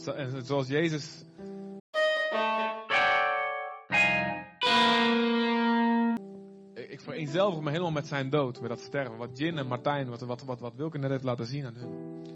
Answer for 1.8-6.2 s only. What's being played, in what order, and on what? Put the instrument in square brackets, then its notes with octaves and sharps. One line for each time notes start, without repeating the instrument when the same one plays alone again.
[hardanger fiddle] D#5
A3
[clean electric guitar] A4 C#5 D5 E5 F#5 G5
C2 F2 D#4 F5 G#5
[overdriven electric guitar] A#3 B4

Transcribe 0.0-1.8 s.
En zoals Jezus,